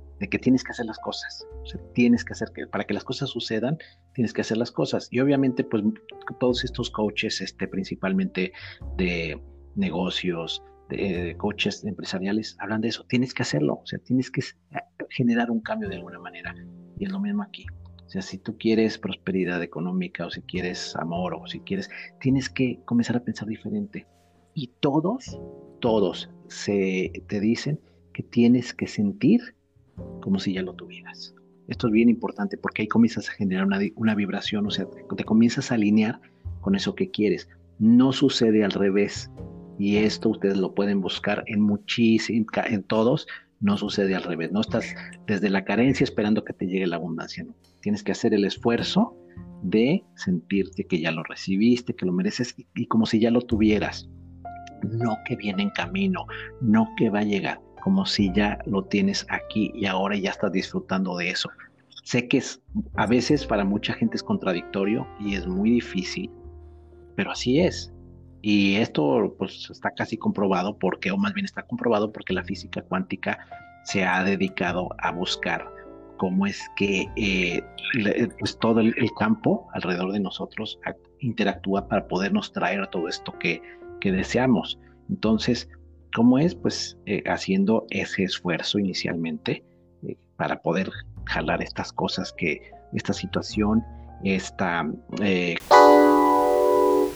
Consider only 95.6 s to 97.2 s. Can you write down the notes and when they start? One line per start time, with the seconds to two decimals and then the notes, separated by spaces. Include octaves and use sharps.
95.71 D4 F#4 G#4 B4 B5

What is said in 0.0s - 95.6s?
que tienes que hacer las cosas. O sea, tienes que hacer que para que las cosas sucedan, tienes que hacer las cosas. Y obviamente, pues todos estos coaches, este, principalmente de negocios, de, coaches empresariales, hablan de eso. Tienes que hacerlo. O sea, tienes que generar un cambio de alguna manera. Y es lo mismo aquí. O sea, si tú quieres prosperidad económica o si quieres amor o si quieres, tienes que comenzar a pensar diferente. Y todos, todos se te dicen que tienes que sentir como si ya lo tuvieras. Esto es bien importante porque ahí comienzas a generar una, una vibración, o sea, te comienzas a alinear con eso que quieres. No sucede al revés. Y esto ustedes lo pueden buscar en muchísimos, en todos, no sucede al revés. No estás desde la carencia esperando que te llegue la abundancia. Tienes que hacer el esfuerzo de sentirte que ya lo recibiste, que lo mereces y, como si ya lo tuvieras. No que viene en camino, no que va a llegar, como si ya lo tienes aquí y ahora ya estás disfrutando de eso. Sé que es, a veces para mucha gente es contradictorio y es muy difícil, pero así es. Y esto pues está casi comprobado porque, o más bien está comprobado porque la física cuántica se ha dedicado a buscar cómo es que eh, pues todo el, campo alrededor de nosotros interactúa para podernos traer todo esto que, que deseamos. Entonces, ¿cómo es? Pues eh, haciendo ese esfuerzo inicialmente eh, para poder jalar estas cosas que, esta situación, esta eh,